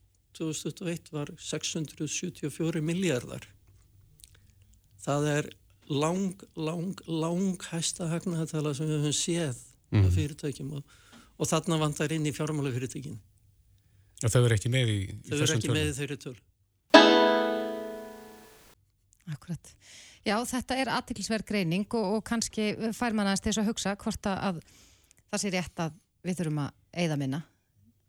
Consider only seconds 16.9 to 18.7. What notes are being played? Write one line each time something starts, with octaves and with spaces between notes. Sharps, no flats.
A3 B3 E4 G#4 A4